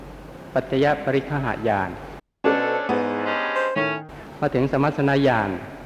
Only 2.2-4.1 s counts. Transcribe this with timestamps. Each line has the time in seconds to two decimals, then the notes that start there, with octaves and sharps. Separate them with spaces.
2.44 B2 A3 C#4 D4 A4 C5
2.89 E2 G#2 B3 C5
3.26 G2 G#3 C#4
3.55 C5
3.76 A2 D#3 C#4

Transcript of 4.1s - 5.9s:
มาถึงสมัสนญาณ